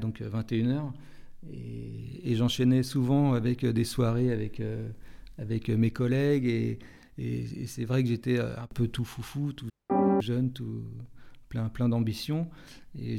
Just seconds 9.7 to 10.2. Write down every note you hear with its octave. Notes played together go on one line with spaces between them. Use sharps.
G3 C#4 G4